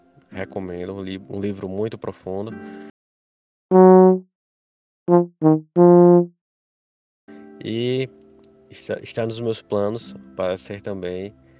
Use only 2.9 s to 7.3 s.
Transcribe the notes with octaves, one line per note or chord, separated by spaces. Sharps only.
F#3
F3
D#3
F3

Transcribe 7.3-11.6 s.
e está nos meus planos para ser também